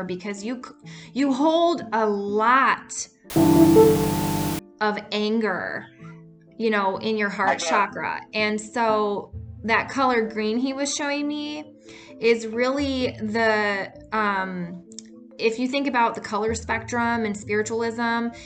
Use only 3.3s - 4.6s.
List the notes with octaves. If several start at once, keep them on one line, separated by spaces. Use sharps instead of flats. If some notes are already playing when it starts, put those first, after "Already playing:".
G1 G2 E3 E4
E4
A4